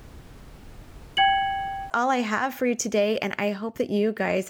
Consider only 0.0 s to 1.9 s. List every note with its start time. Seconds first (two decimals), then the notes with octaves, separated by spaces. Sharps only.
1.17 G5 G#6 C#7 F#7